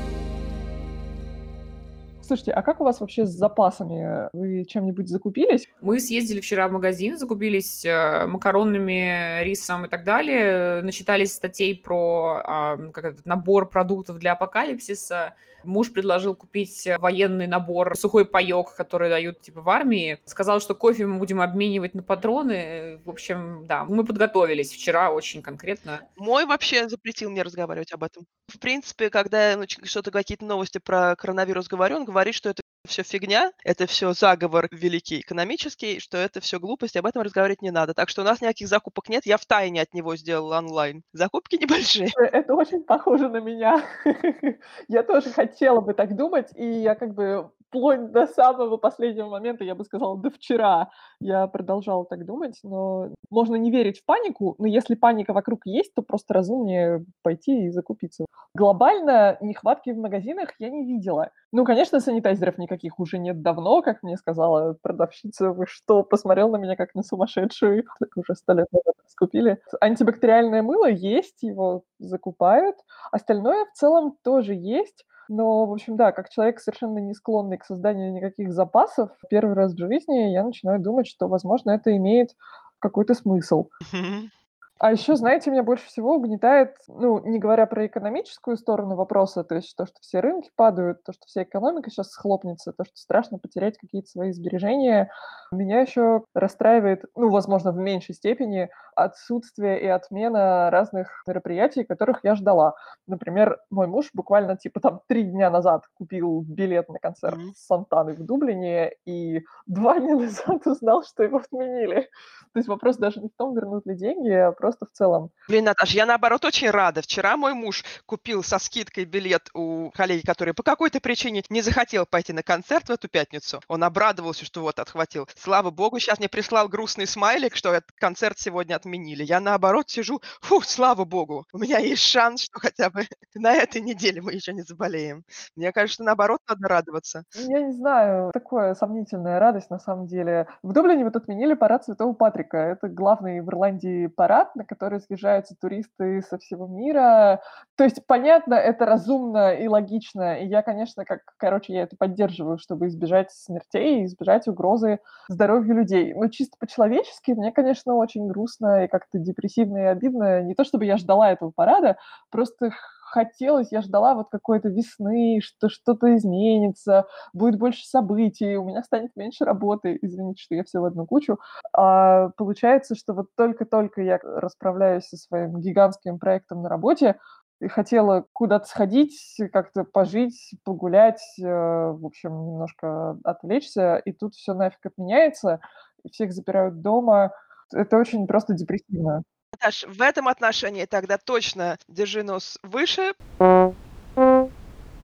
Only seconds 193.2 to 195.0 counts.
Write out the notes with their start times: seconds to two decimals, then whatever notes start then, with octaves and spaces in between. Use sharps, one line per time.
193.41 F#3
194.18 C4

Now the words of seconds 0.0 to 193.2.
Слушайте, а как у вас вообще с запасами? Вы чем-нибудь закупились? Мы съездили вчера в магазин, закупились э, макаронами, рисом и так далее. Начитались статей про э, как этот, набор продуктов для апокалипсиса. Муж предложил купить военный набор, сухой паек, который дают типа в армии. Сказал, что кофе мы будем обменивать на патроны. В общем, да, мы подготовились вчера очень конкретно. Мой вообще запретил мне разговаривать об этом. В принципе, когда я ну, что-то, какие-то новости про коронавирус говорю, он говорит, что это все фигня, это все заговор великий экономический, что это все глупость, об этом разговаривать не надо. Так что у нас никаких закупок нет, я в тайне от него сделала онлайн. Закупки небольшие. Это очень похоже на меня. Я тоже хотела бы так думать, и я как бы вплоть до самого последнего момента, я бы сказала, до вчера я продолжала так думать, но можно не верить в панику, но если паника вокруг есть, то просто разумнее пойти и закупиться. Глобально нехватки в магазинах я не видела. Ну, конечно, санитайзеров никаких уже нет давно, как мне сказала продавщица. Вы что, посмотрел на меня как на сумасшедшую? Так уже сто лет скупили. Антибактериальное мыло есть, его закупают. Остальное в целом тоже есть. Но, в общем, да, как человек совершенно не склонный к созданию никаких запасов, первый раз в жизни я начинаю думать, что, возможно, это имеет какой-то смысл. А еще, знаете, меня больше всего угнетает, ну, не говоря про экономическую сторону вопроса, то есть то, что все рынки падают, то, что вся экономика сейчас схлопнется, то, что страшно потерять какие-то свои сбережения. Меня еще расстраивает, ну, возможно, в меньшей степени, отсутствие и отмена разных мероприятий, которых я ждала. Например, мой муж буквально, типа, там, три дня назад купил билет на концерт mm-hmm. Сантаны в Дублине, и два дня назад узнал, что его отменили. То есть вопрос даже не в том, вернут ли деньги, а просто в целом. Блин, Наташ, я наоборот очень рада. Вчера мой муж купил со скидкой билет у коллеги, который по какой-то причине не захотел пойти на концерт в эту пятницу. Он обрадовался, что вот отхватил. Слава богу, сейчас мне прислал грустный смайлик, что этот концерт сегодня отменили. Я наоборот сижу, фу, слава богу, у меня есть шанс, что хотя бы на этой неделе мы еще не заболеем. Мне кажется, наоборот, надо радоваться. Я не знаю, такое сомнительная радость на самом деле. В Дублине вот отменили парад Святого Патрика. Это главный в Ирландии парад, на который съезжаются туристы со всего мира. То есть, понятно, это разумно и логично. И я, конечно, как, короче, я это поддерживаю, чтобы избежать смертей, избежать угрозы здоровью людей. Но чисто по-человечески мне, конечно, очень грустно и как-то депрессивно и обидно. Не то чтобы я ждала этого парада, просто хотелось, я ждала вот какой-то весны, что что-то изменится, будет больше событий, у меня станет меньше работы. Извините, что я все в одну кучу. А получается, что вот только-только я расправляюсь со своим гигантским проектом на работе, и хотела куда-то сходить, как-то пожить, погулять, э, в общем, немножко отвлечься, и тут все нафиг отменяется, всех запирают дома. Это очень просто депрессивно. Наташ, в этом отношении тогда точно держи нос выше.